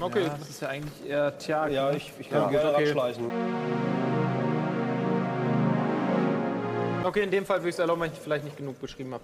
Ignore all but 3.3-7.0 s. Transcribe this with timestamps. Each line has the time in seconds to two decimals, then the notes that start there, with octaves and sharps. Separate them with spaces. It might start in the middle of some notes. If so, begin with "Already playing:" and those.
Already playing: F#3 A#3
3.39 C3 D#3
4.32 C3 D#3
5.26 C3 D#3 G#3 C4
5.57 A#3 C#4
5.88 F#4 A#4
6.19 A#2 F3 F4 G#4
6.66 C#4 F4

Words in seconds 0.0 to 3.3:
Okay. Ja, das ist ja eigentlich eher Tjag. Ja, ich, ich kann gerne okay. abschleichen.